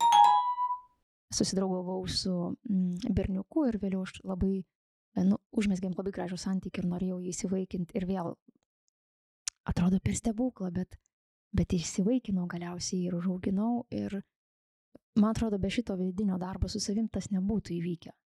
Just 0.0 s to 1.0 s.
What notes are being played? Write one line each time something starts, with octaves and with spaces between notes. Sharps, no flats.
A#5
G#5
B5